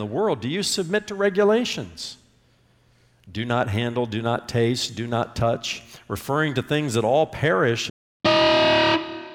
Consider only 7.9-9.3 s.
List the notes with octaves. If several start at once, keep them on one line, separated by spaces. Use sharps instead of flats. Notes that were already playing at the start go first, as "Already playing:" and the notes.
E4 D#5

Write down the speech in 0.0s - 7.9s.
the world, do you submit to regulations? do not handle, do not taste, do not touch, referring to things that all perish